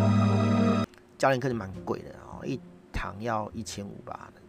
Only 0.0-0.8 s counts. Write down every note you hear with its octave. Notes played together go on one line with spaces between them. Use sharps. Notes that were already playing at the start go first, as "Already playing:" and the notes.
Already playing: G#2 G3 A#3 E5 D#6
D#6
D#6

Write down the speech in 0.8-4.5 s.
教练课是蛮贵的，哦一堂要一千五吧，